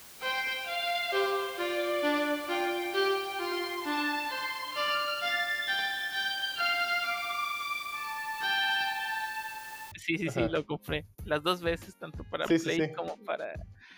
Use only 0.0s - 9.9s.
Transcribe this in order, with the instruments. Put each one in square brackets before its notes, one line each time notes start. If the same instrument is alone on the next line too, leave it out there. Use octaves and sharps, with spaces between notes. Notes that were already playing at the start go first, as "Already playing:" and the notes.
[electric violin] C5 [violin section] G5
[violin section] F5
[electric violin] G4 [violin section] C5
[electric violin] F4 [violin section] D5
[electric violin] D4
[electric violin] F4 [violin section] G5
[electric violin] G4 [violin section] G5
[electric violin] F4 [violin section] C6
[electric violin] D4 [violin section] A5
[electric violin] C5 [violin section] C6
[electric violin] D5 [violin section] F6
[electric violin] F5 [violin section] A6
[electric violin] G5
[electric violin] G5 [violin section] G6
[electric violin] F5 [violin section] F6
[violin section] D6
A5
[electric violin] G5